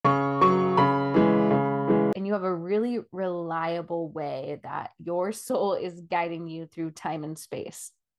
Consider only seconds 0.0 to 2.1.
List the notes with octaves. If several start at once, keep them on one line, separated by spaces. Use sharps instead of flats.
C#3 C#6
F#3 C#6
C#3 B5
E3 G#3
C#3
E3 G#3